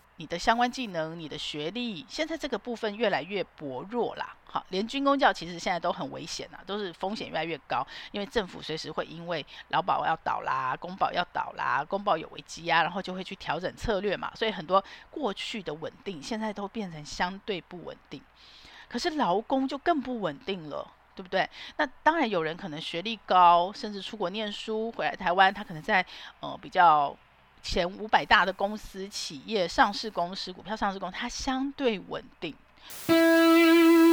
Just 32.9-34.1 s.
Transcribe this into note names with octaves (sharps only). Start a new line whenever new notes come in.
E4